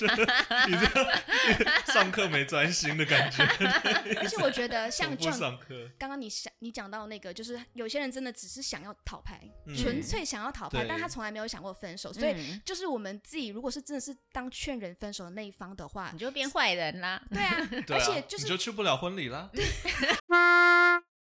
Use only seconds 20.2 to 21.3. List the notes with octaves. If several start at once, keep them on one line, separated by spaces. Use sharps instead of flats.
F4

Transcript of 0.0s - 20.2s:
你这样上课没专心的感觉。而且我觉得像这样，上课刚刚你想你讲到那个就是。有些人真的只是想要讨拍，纯、嗯、粹想要讨牌，但他从来没有想过分手。所以，就是我们自己，如果是真的是当劝人分手的那一方的话，你就变坏人啦。对啊，而且就是你就去不了婚礼啦，